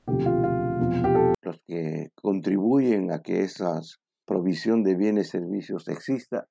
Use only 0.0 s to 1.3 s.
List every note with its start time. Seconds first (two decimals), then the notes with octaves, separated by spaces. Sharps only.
0.07 E1 D2 C3 F3 G4
0.26 F4
0.44 F4
0.79 E1 E2 C3 F3
1.04 G4
1.15 A4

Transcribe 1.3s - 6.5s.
los que contribuyen a que esa provisión de bienes y servicios exista